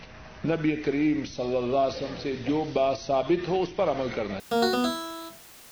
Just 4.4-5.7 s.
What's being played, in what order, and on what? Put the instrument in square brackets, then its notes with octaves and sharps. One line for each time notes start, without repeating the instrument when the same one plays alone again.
[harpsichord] A#3
F#4
B3
E4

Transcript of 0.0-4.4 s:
نبی کریم صلی اللہ علیہ وسلم سے جو بات ثابت ہو اس پر عمل کرنا